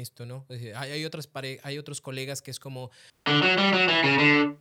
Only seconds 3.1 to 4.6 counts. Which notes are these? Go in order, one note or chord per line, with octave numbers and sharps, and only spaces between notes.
D3
F#3
G3
F#3
E3
C#3
D3